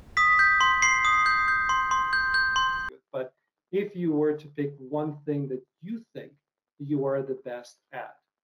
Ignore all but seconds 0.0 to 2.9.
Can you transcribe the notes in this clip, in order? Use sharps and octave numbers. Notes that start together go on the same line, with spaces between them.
D#6 B6
G6
C6
C6 C7
D#6
G6
G6
C6
C6
G6
G6
C6